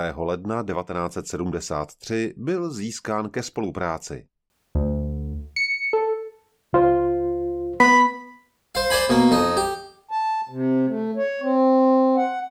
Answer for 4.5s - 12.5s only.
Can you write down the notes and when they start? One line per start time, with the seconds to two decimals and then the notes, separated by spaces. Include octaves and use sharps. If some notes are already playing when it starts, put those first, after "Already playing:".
4.75 D2
5.56 C#7
5.93 A4
6.73 C#2 F4 C5
7.80 B3 B5
8.75 C5 F5
8.90 C5 D5 G#5 B5
9.09 B2 A#3
9.31 F2 D#4
9.57 G4
10.11 A5
10.49 C3
10.86 A3
11.16 C#5
11.42 C4
12.16 F#5